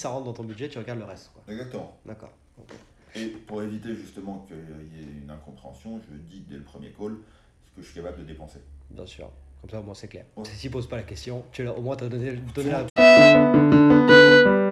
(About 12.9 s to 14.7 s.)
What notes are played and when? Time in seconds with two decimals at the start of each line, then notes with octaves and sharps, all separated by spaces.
12.98 B3 E5
13.17 D3
13.35 B3
13.54 D3
13.72 D3
13.90 B3
14.09 D3 B4
14.27 B3
14.45 G3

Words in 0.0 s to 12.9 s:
ça rentre dans ton budget, tu regardes le reste. Quoi. Exactement. D'accord. Et pour éviter justement qu'il y ait une incompréhension, je dis dès le premier call ce que je suis capable de dépenser. Bien sûr. Comme ça, au moins, c'est clair. Si tu poses pas la question, tu au moins, tu as donné, donné la réponse.